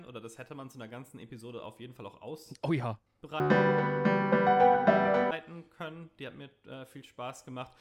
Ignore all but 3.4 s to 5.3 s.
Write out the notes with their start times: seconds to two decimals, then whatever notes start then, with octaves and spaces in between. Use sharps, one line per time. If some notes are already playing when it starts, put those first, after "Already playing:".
Already playing: D2 F#4
3.50 G3 B4
3.78 B3
4.05 G3
4.32 G3 B4
4.47 F#5
4.60 B3 G5
4.73 F#5
4.87 G3 E5
5.05 D5
5.14 B3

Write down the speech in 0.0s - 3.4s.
Oder das hätte man zu einer ganzen Episode auf jeden Fall auch ausbreiten oh ja.